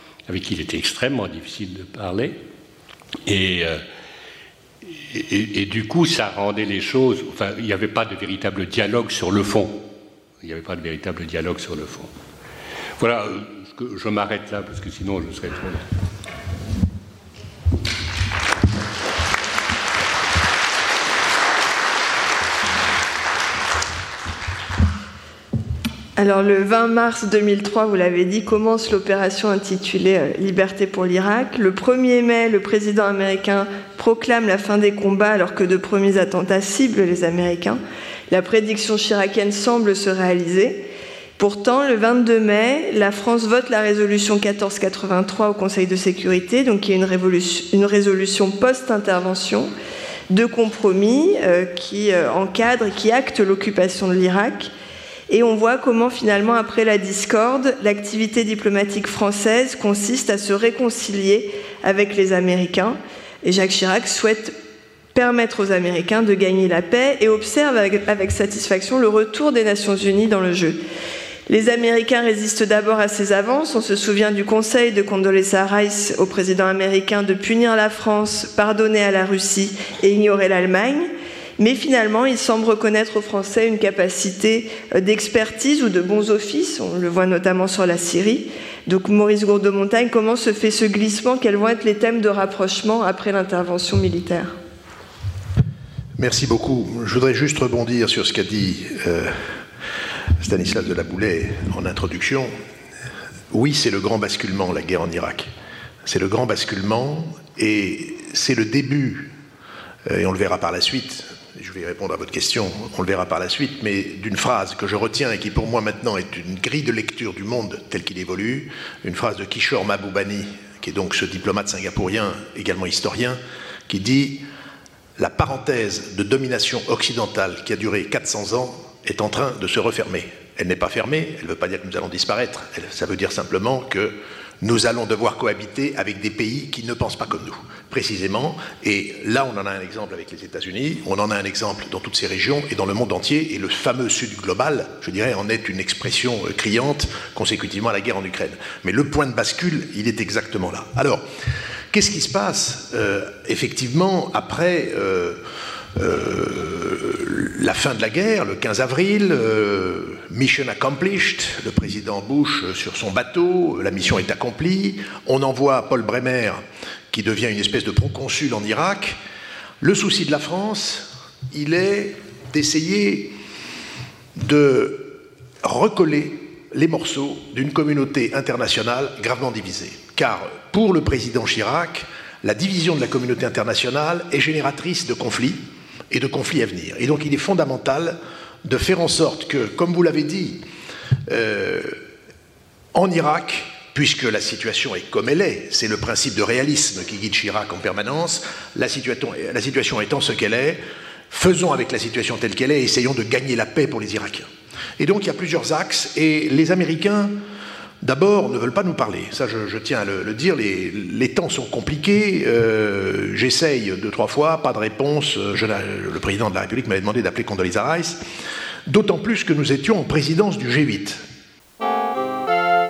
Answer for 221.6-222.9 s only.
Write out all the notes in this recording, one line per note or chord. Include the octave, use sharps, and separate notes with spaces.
A3 A#3 C4 G4 F#5 G#5
G#2 C3 C4 G4
F3 A4 F5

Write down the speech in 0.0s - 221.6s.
avec qui il était extrêmement difficile de parler, et euh, et, du coup, ça rendait les choses. Enfin, il n'y avait pas de véritable dialogue sur le fond. Il n'y avait pas de véritable dialogue sur le fond. Voilà, euh, je m'arrête là parce que sinon je serais trop. Alors le 20 mars 2003, vous l'avez dit, commence l'opération intitulée euh, Liberté pour l'Irak. Le 1er mai, le président américain proclame la fin des combats alors que de premiers attentats ciblent les Américains. La prédiction chiracienne semble se réaliser. Pourtant, le 22 mai, la France vote la résolution 1483 au Conseil de sécurité, donc qui est une, résolution post-intervention de compromis euh, qui euh, encadre et qui acte l'occupation de l'Irak et on voit comment finalement, après la discorde, l'activité diplomatique française consiste à se réconcilier avec les Américains. Et Jacques Chirac souhaite permettre aux Américains de gagner la paix et observe avec, satisfaction le retour des Nations Unies dans le jeu. Les Américains résistent d'abord à ces avances. On se souvient du conseil de Condoleezza Rice au président américain de punir la France, pardonner à la Russie et ignorer l'Allemagne. Mais finalement, il semble reconnaître aux Français une capacité euh, d'expertise ou de bons offices. On le voit notamment sur la Syrie. Donc, Maurice Gourdeau-Montagne, comment se fait ce glissement? Quels vont être les thèmes de rapprochement après l'intervention militaire? Merci beaucoup. Je voudrais juste rebondir sur ce qu'a dit euh, Stanislas de la en introduction. Oui, c'est le grand basculement, la guerre en Irak. C'est le grand basculement et c'est le début, euh, et on le verra par la suite, je vais répondre à votre question, on le verra par la suite, mais d'une phrase que je retiens et qui pour moi maintenant est une grille de lecture du monde tel qu'il évolue, une phrase de Kishore Mahbubani, qui est donc ce diplomate singapourien, également historien, qui dit La parenthèse de domination occidentale qui a duré 400 ans est en train de se refermer. Elle n'est pas fermée, elle ne veut pas dire que nous allons disparaître, ça veut dire simplement que nous allons devoir cohabiter avec des pays qui ne pensent pas comme nous, précisément. Et là, on en a un exemple avec les États-Unis, on en a un exemple dans toutes ces régions et dans le monde entier. Et le fameux Sud global, je dirais, en est une expression euh, criante consécutivement à la guerre en Ukraine. Mais le point de bascule, il est exactement là. Alors, qu'est-ce qui se passe euh, effectivement après euh, la fin de la guerre, le 15 avril, euh, mission accomplished, le président Bush euh, sur son bateau, la mission est accomplie, on envoie Paul Bremer, qui devient une espèce de proconsul en Irak. Le souci de la France, il est d'essayer de recoller les morceaux d'une communauté internationale gravement divisée. Car pour le président Chirac, la division de la communauté internationale est génératrice de conflits, et de conflits à venir. Et donc il est fondamental de faire en sorte que, comme vous l'avez dit, euh, en Irak, puisque la situation est comme elle est, c'est le principe de réalisme qui guide Chirac en permanence, la situation, la situation étant ce qu'elle est, faisons avec la situation telle qu'elle est, essayons de gagner la paix pour les Irakiens. Et donc il y a plusieurs axes, et les Américains d'abord, ne veulent pas nous parler. Ça, je, tiens à le, dire. Les, temps sont compliqués. Euh, j'essaye deux, trois fois, pas de réponse. le président de la République m'avait demandé d'appeler Condoleezza Rice. D'autant plus que nous étions en présidence du G8.